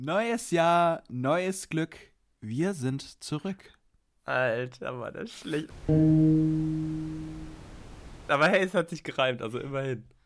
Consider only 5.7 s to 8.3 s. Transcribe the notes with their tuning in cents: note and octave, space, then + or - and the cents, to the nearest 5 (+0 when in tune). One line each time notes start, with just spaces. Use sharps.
D#3 +15